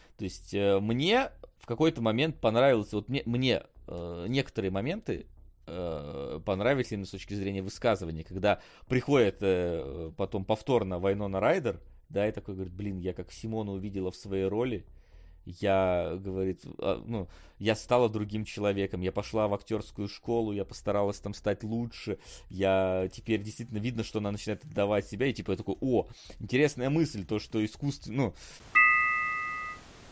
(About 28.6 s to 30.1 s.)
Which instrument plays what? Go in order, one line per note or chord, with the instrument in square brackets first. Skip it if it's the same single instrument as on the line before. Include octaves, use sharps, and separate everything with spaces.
[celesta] D#6 B6 C7 E7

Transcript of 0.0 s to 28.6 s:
То есть э, мне в какой-то момент понравилось, вот мне, мне э, некоторые моменты э, понравились именно с точки зрения высказывания, когда приходит э, потом повторно Вайнона Райдер, да, и такой говорит, блин, я как Симона увидела в своей роли, я, говорит, а, ну, я стала другим человеком, я пошла в актерскую школу, я постаралась там стать лучше, я теперь действительно видно, что она начинает отдавать себя, и типа я такой, о, интересная мысль, то, что искусство, ну,